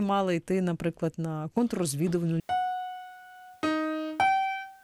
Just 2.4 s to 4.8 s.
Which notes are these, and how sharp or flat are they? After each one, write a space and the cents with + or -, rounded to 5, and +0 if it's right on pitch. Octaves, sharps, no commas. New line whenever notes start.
F#5 -15
D#4 +5
G5 -30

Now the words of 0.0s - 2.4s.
мали йти, наприклад, на контррозвідувальну